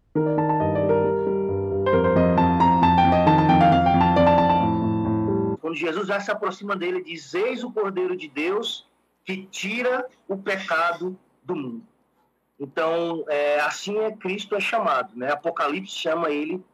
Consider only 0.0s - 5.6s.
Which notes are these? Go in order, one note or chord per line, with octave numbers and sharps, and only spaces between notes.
D#3 A#4
D5
D#3 A5
A5
G2 D#5
D5
G3
A#4
G3
G3
G2
G2
C5
F2 A#4
C5
F2 D#5
F2 A5
F2 A#5
F2 A5
G5
F2
D#5
D#3 A5
A5
F2 G5
F5
F2 F5
G5
F2
A5
F2 D5
A5
F2 A5
A5
A2
A2
A2
G3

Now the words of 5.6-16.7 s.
Quando Jesus já se aproxima dele, ele diz: Eis o Cordeiro de Deus que tira o pecado do mundo. Então, é, assim é Cristo é chamado, né? Apocalipse chama ele